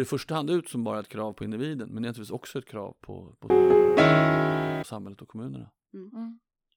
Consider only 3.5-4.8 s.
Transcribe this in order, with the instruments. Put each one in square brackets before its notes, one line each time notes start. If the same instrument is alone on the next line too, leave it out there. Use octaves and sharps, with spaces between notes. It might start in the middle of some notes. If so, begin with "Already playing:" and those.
Already playing: [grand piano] F#3 C4 [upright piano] F#4 G#4
[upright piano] G#4
[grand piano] D#3 G#3 C#4 E4